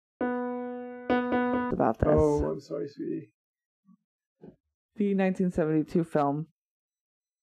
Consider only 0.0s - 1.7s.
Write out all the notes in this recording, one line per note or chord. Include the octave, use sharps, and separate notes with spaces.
B3
B3
B3
B3